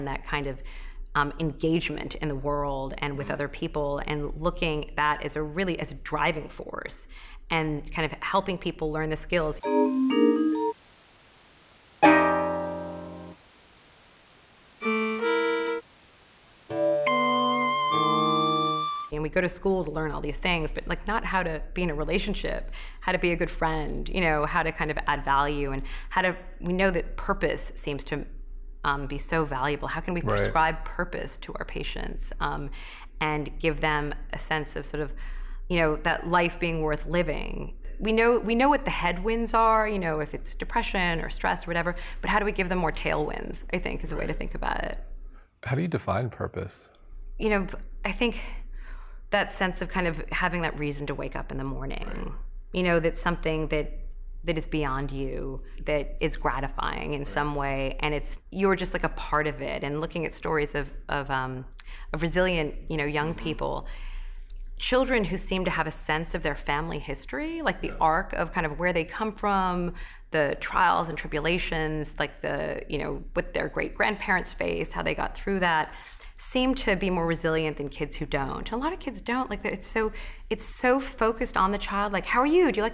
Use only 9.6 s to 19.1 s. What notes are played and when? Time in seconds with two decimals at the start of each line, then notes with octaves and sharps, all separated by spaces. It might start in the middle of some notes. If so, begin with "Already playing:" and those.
9.63 C4 D#4 G#4 D5 A#5
9.86 C4
10.10 A#3 D4 D#4 G#4 A#4
10.36 D#4
10.52 A4 A#5
12.03 F2 D#4 G4 D5 D#5 G#5
14.81 A3 D6
15.21 E4 A#4
16.70 D3 E4
17.07 B3 C6
17.92 E2 D#3 A3 D6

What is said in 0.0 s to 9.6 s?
that kind of um, engagement in the world and with mm-hmm. other people and looking at that as a really as a driving force and kind of helping people learn the skills